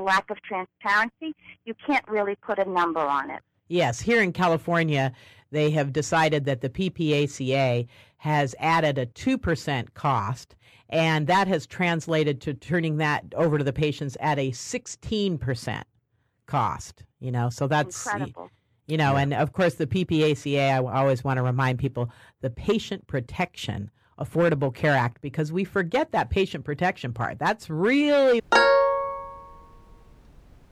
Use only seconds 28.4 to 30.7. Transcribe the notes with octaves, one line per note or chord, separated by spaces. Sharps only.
A#4 C#5